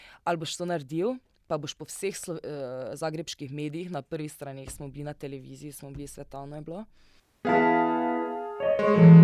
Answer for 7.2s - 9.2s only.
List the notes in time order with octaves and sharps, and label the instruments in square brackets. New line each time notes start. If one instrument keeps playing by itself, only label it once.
[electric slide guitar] B3 E4 [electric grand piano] G#4 F5 A5
[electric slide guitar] C#5 D#5
[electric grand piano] G#3 [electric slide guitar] C#5
[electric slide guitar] E3 F#3 A4